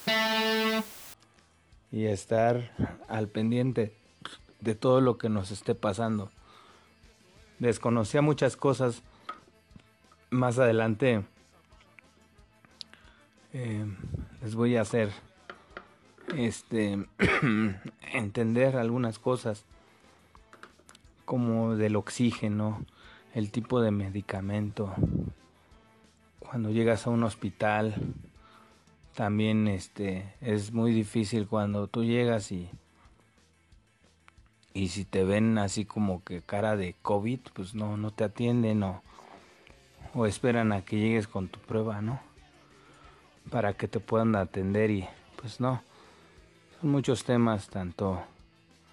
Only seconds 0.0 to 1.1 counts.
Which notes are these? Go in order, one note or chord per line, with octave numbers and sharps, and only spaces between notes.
A3